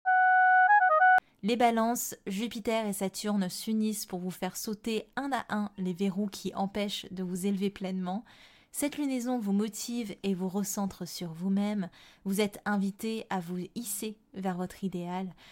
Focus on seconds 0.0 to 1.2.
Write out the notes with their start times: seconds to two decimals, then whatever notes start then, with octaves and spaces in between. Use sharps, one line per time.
0.07 F#5
0.69 G#5
0.80 F#5
0.90 D#5
1.00 F#5